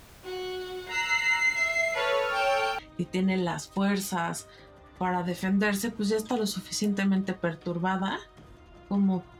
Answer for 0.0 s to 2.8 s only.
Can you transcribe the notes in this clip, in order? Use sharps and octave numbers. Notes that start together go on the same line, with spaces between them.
F#4
A#5 E6 F#6 C7
E5
A4 B4 C#5 F6
G5 A5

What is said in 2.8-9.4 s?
y tiene las fuerzas para defenderse, pues ya está lo suficientemente perturbada como,